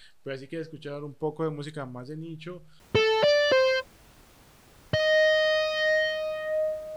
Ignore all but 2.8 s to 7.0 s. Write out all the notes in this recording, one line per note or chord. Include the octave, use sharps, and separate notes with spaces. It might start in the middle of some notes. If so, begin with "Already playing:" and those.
A4
D5
C5
D#5